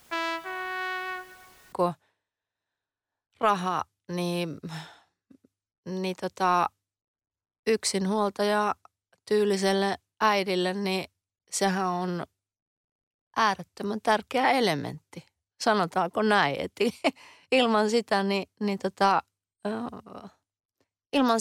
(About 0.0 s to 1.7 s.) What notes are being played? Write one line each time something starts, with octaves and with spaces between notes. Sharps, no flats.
E4
F#4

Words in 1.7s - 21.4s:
kuin raha, niin, niin tota, yksinhuoltaja tyyliselle äidille, niin sehän on äärettömän tärkeä elementti. Sanotaanko näin, että ilman sitä, niin, niin tota, ilman